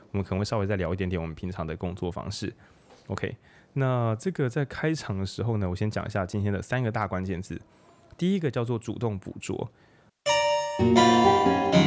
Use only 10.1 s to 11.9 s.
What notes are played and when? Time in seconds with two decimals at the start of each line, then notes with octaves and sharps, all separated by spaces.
10.26 D5 A#5
10.79 A#2 F#4
10.96 G#2 F4 B5
11.25 G4
11.46 C#4
11.73 D#3 F3 G3 G#3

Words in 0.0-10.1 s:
我们可能会稍微再聊一点点我们平常的工作方式。OK，那这个在开场的时候呢，我先讲一下今天的三个大关键字。第一个叫做主动捕捉，